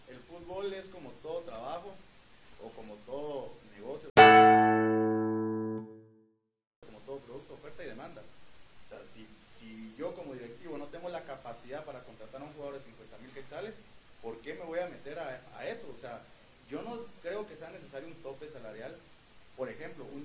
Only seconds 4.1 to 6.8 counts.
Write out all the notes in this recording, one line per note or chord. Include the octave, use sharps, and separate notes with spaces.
A2 A4 F#5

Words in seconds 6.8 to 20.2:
como todo producto, oferta y demanda. O sea, si, si yo como directivo no tengo la capacidad para contratar a un jugador de 50 mil quetzales, ¿por qué me voy a meter a, a eso? O sea, yo no creo que sea necesario un tope salarial. Por ejemplo, un